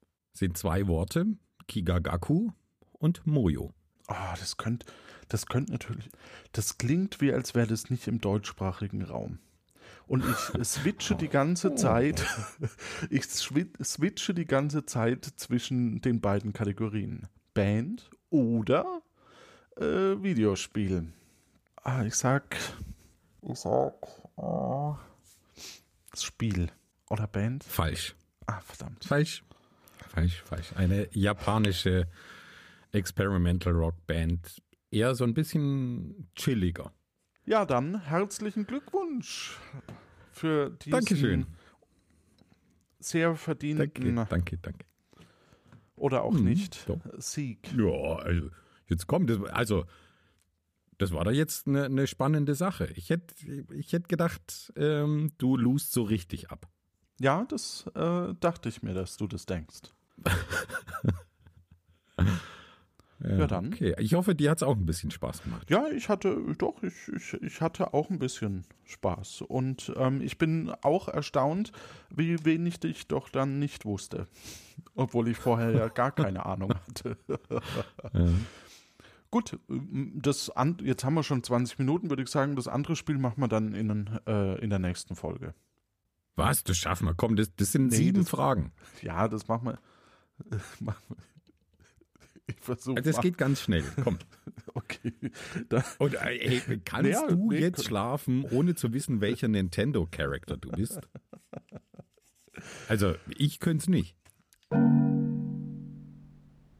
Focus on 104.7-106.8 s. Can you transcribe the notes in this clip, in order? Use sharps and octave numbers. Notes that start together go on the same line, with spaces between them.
D3 G3 A#3 C#4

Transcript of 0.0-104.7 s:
Sind zwei Worte, Kigagaku und Moyo. Ah, das könnte, das könnte natürlich, das klingt wie, als wäre das nicht im deutschsprachigen Raum. Und ich switche die ganze Zeit, ich switche die ganze Zeit zwischen den beiden Kategorien. Band oder äh, Videospiel. Ah, ich sag, ich sag, ah, das Spiel. Oder Band? Falsch. Ah, verdammt. Falsch. Falsch, falsch. Eine japanische Experimental Rock Band. Eher so ein bisschen chilliger. Ja, dann herzlichen Glückwunsch für diesen Dankeschön. sehr verdienten Danke, danke, danke. oder auch Mhm, nicht doch. Sieg. Ja, also jetzt kommt es. Also, das war doch jetzt eine, eine spannende Sache. Ich hätte ich hätt gedacht, ähm, du lust so richtig ab. Ja, das äh, dachte ich mir, dass du das denkst. Ja, dann. Okay, ich hoffe, dir hat es auch ein bisschen Spaß gemacht. Ja, ich hatte, doch, ich, ich, ich hatte auch ein bisschen Spaß. Und ähm, ich bin auch erstaunt, wie wenig ich doch dann nicht wusste. Obwohl ich vorher ja gar keine Ahnung hatte. Gut, ähm, das an, jetzt haben wir schon 20 Minuten, würde ich sagen. Das andere Spiel machen wir dann in, äh, in der nächsten Folge. Was? Das schaffen wir. Komm, das, das sind Nee, sieben das- Fragen. Ja, das machen wir. äh, machen wir. Ich versuche. Das geht ganz schnell. Komm. Okay. Und äh, ey, kannst Ja, du nee, jetzt schlafen, ohne zu wissen, welcher Nintendo-Charakter du bist? Also, ich könnte es nicht.